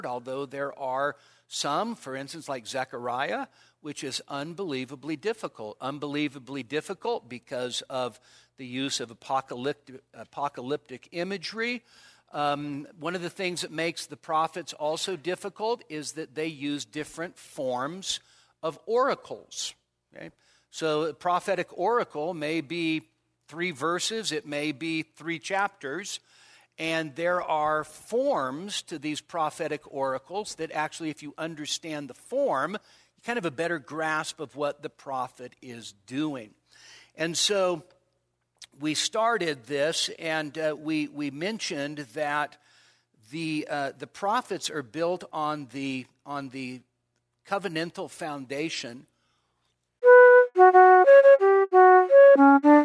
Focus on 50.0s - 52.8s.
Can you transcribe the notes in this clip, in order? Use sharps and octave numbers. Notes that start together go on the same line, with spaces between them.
B4
F#4
F#4
C#5
C#5
G4
F#4
C#5
C#4
D4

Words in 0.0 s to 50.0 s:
although there are some, for instance, like Zechariah, which is unbelievably difficult. Unbelievably difficult because of the use of apocalyptic, apocalyptic imagery. Um, one of the things that makes the prophets also difficult is that they use different forms of oracles. Okay? So, a prophetic oracle may be three verses, it may be three chapters. And there are forms to these prophetic oracles that actually, if you understand the form, kind of a better grasp of what the prophet is doing. And so we started this, and uh, we, we mentioned that the, uh, the prophets are built on the, on the covenantal foundation